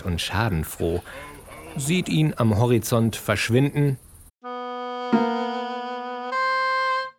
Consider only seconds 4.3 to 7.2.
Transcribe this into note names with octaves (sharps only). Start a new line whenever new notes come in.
B3
A#3
C5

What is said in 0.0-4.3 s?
und schadenfroh sieht ihn am Horizont verschwinden.